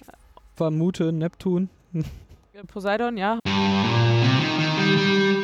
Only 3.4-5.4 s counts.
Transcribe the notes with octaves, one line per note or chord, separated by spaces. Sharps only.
G2
A#2
C3
D#3
D#3
G3
G3